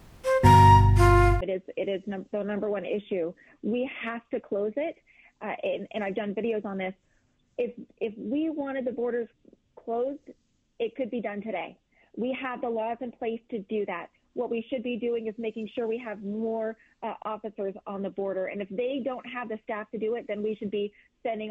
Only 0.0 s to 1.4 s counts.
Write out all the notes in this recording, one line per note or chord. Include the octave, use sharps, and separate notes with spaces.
C5
G1 B2 A#5
F4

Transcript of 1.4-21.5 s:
It is it is num- the number one issue. We have to close it, uh, and, and I've done videos on this. If if we wanted the borders closed, it could be done today. We have the laws in place to do that. What we should be doing is making sure we have more uh, officers on the border. And if they don't have the staff to do it, then we should be sending